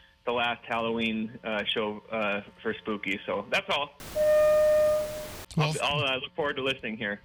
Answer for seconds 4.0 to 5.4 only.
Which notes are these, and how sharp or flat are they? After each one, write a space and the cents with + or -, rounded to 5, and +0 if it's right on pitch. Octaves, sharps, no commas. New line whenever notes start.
D#5 -35